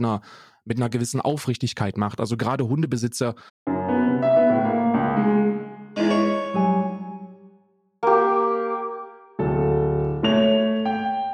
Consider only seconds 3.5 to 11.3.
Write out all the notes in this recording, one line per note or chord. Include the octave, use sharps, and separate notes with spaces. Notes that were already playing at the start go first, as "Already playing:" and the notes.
F#2
B3
C3
E5
B3
A2
A#3
C#2
G#3
E2 G#3 D#4
C#5
F#3 G3 G#5
A#3 G4
D1 A4
A3 C#5 F7
G5